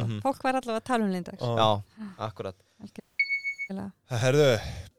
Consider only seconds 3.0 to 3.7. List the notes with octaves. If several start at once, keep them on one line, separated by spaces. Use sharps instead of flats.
C#7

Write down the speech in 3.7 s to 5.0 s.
Herðu,